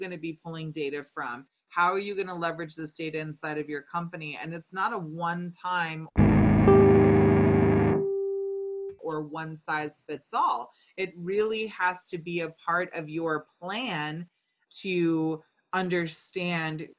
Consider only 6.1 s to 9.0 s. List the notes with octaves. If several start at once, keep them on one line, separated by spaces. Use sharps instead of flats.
G1 D#2 G#2 B2
G4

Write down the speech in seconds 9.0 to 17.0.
or one size fits all. It really has to be a part of your plan to understand,